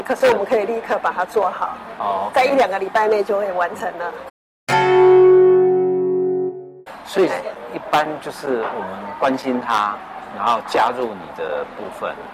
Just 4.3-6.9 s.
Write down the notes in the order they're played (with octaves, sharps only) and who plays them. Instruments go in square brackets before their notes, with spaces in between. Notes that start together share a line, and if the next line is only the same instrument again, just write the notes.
[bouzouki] C#3 F#3 F#4 A4